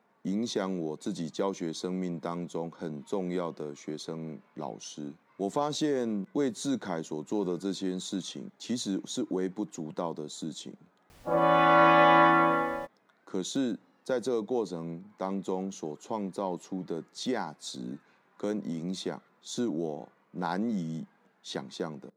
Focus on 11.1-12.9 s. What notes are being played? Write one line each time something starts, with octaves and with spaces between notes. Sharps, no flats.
E3 B3 C#4 B4 D5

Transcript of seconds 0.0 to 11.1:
影响我自己教学生命当中很重要的学生老师。我发现为志凯所做的这些事情，其实是微不足道的事情，